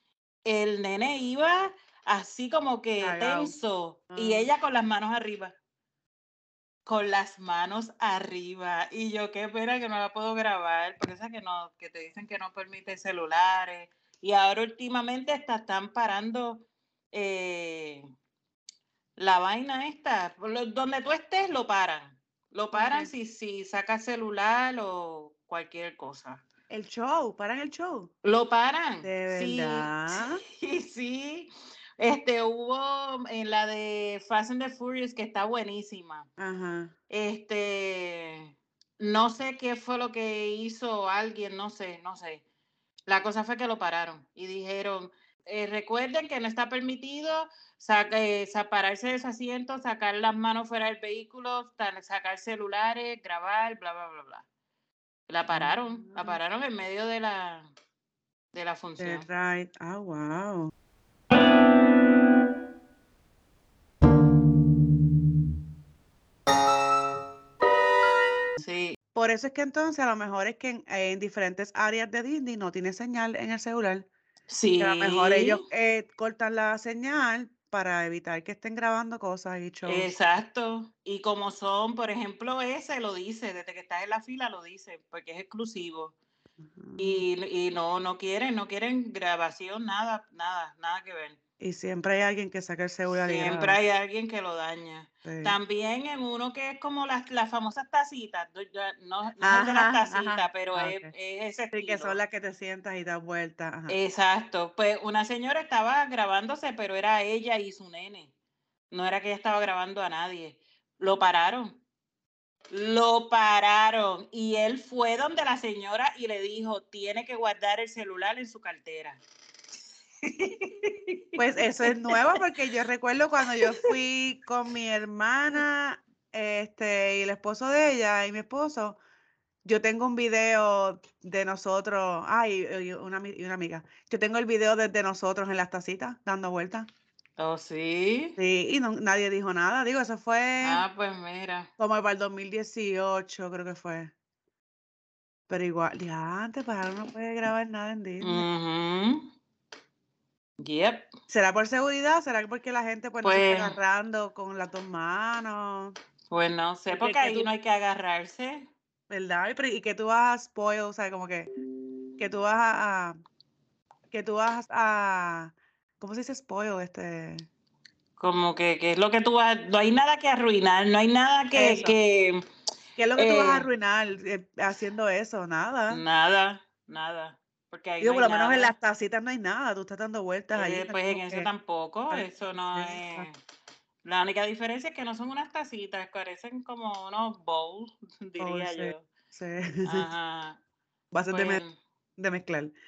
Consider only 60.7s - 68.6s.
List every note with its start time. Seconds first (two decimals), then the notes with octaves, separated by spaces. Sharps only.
61.32 B3 C4 D4 E4
64.02 D#2 D3 A#3
66.47 C#3 A#5
66.67 E6
67.62 G4 B4 D5 A#5 B5 D#6
68.03 F6